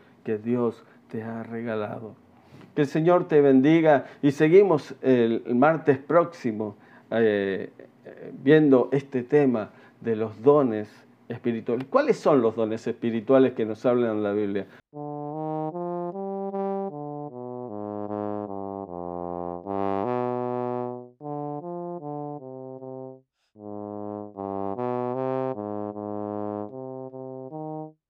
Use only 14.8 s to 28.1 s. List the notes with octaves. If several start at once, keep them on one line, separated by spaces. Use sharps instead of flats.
D3
D#3
F3
G3
G3
D3
B2
G#2
G#2
G2
F2
G2
B2
D3
F3
D3
C3
C3
G#2
G2
B2
C3
G#2
G#2
C3
C3
D#3